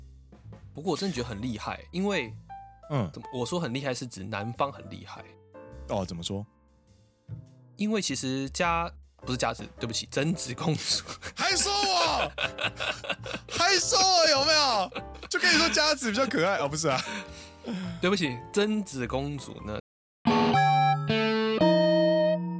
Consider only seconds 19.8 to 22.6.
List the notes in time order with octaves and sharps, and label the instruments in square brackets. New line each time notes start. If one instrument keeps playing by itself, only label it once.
[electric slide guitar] A#3 B3 G#4 [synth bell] A5 C#6
[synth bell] D3 E6 G#6 [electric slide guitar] G5
[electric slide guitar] A3
[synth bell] F3 E4 A#5 [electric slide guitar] D#5